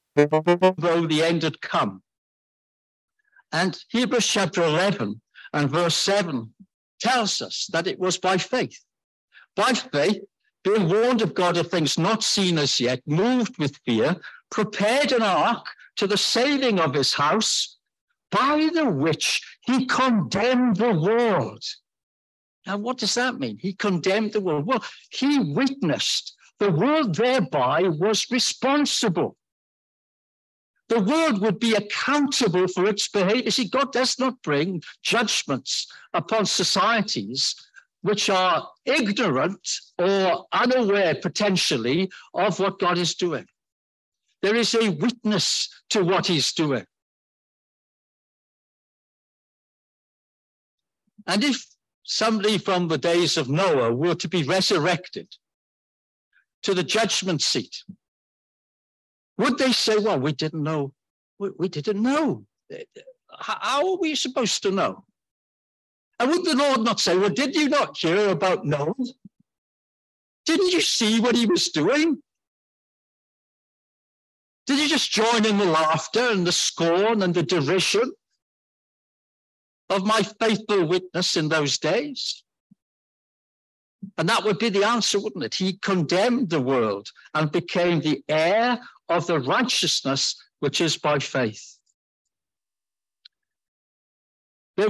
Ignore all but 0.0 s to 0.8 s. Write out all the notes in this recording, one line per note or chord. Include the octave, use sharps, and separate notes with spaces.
D3
D#3
F3
F#3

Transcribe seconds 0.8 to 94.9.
though the end had come. And Hebrews chapter 11 and verse 7 tells us that it was by faith. By faith, being warned of God of things not seen as yet, moved with fear, prepared an ark to the saving of his house, by the which he condemned the world. Now, what does that mean? He condemned the world. Well, he witnessed. The world thereby was responsible. The world would be accountable for its behavior. See, God does not bring judgments upon societies which are ignorant or unaware potentially of what God is doing. There is a witness to what he's doing. And if somebody from the days of Noah were to be resurrected to the judgment seat, would they say, well, we didn't know, we, didn't know. How are we supposed to know? And would the Lord not say, well, did you not hear about Noah? Didn't you see what he was doing? Did you just join in the laughter and the scorn and the derision of my faithful witness in those days? And that would be the answer, wouldn't it? He condemned the world and became the heir of the righteousness which is by faith. There